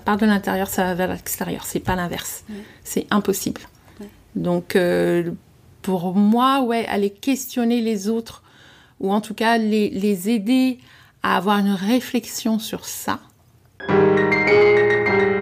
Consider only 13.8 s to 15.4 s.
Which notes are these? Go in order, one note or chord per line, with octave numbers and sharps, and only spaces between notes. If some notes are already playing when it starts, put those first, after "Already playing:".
Already playing: G#6
G#2 D#3 G3
A#6
C7
A#2 G#3 C#7
C7
A#6
A#6
G#2 G3 C7
A#6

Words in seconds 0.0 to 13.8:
part de l'intérieur, ça va vers l'extérieur. C'est pas l'inverse. C'est impossible. Donc, euh, pour moi, ouais, aller questionner les autres, ou en tout cas les, les aider à avoir une réflexion sur ça.